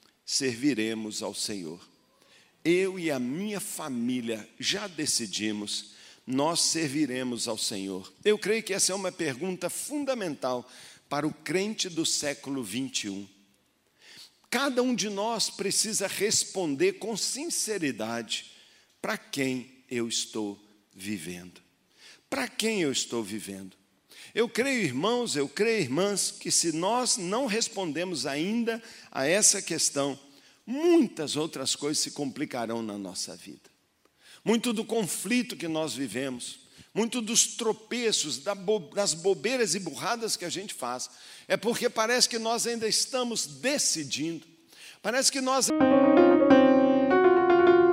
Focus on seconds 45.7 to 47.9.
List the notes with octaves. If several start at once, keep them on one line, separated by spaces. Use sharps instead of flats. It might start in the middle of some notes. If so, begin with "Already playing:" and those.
Already playing: D#4
C4
C#4
D#4
F4
D#4
C#4
C4
F#4
F4
F#4
F4
F#4
F4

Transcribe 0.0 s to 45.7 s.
serviremos ao Senhor. Eu e a minha família já decidimos, nós serviremos ao Senhor. Eu creio que essa é uma pergunta fundamental para o crente do século 21. Cada um de nós precisa responder com sinceridade para quem eu estou vivendo. Para quem eu estou vivendo? Eu creio, irmãos, eu creio, irmãs, que se nós não respondemos ainda a essa questão, muitas outras coisas se complicarão na nossa vida. Muito do conflito que nós vivemos, muito dos tropeços, das bobeiras e burradas que a gente faz, é porque parece que nós ainda estamos decidindo, parece que nós